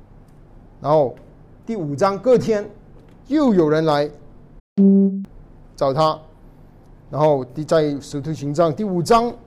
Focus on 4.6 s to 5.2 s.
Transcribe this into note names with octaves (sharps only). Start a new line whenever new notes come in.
G3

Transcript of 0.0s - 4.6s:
然后第五章隔天又有人来